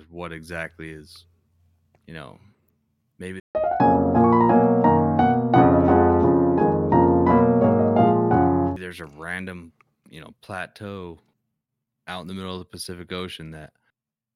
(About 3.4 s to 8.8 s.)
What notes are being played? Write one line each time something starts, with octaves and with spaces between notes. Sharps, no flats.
D#5
F5
F#5
F2 C#3 F#3 A#3 G#5
A#2 F3 A#3 G#5
C#6
B5
A#5
B2 F#3 A#3 G#5
F#2 D#3 A#3 A#5
B2 A#3 F#5
F2 C#3 F3 F#5
D#5
F2 F3 G#3 F#5
F2 C#3 F3
F2 D#3 G#3 G#5
F2 C#3 F3 A#3 A#5
B2 F#3 A#3 B5
G#2 F#3 A#3 C#5
D#5
A#2 F3 G#3 F5
F#2 C#3 F3 F#5